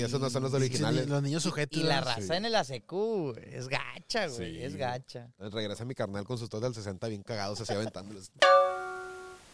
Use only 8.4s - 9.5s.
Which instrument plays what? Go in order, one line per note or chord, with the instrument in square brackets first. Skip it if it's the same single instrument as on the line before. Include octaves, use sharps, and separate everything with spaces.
[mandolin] F#4 D6 F6 [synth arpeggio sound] C#5